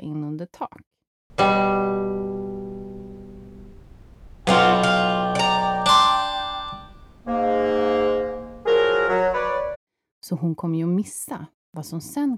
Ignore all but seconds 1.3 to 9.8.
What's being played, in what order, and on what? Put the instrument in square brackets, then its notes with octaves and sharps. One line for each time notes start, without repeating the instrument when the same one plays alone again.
[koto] B2 G3
[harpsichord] B1 [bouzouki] B3 C4 F4 [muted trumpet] G5
[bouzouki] F4
D5 A#5
[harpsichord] D4 C6
[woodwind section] G#2 A#3
F3 F#3 G#4 A#4
F#3
B4 C#5 D5